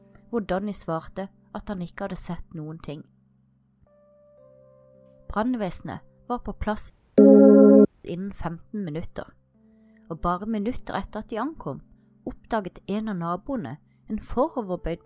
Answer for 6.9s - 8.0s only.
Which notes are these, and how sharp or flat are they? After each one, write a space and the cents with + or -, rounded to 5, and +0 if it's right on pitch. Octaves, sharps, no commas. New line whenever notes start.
G#3 +5 C#4 -30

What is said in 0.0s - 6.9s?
hvor Donny svarte at han ikke hadde sett noen ting. Brannvesenet var på plass